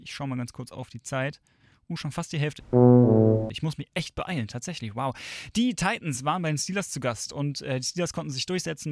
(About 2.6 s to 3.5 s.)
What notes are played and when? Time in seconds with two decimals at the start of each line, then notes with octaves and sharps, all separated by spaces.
2.73 B2
3.05 A2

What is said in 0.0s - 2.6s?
Ich schaue mal ganz kurz auf die Zeit. Uh, schon fast die Hälfte.